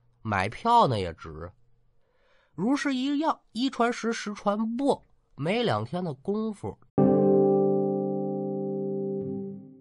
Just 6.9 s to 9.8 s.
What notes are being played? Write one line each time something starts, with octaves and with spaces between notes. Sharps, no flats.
D3 G3 C4 G4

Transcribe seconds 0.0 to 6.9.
买票呢也值。如是一样，一传十，十传不，没两天的功夫。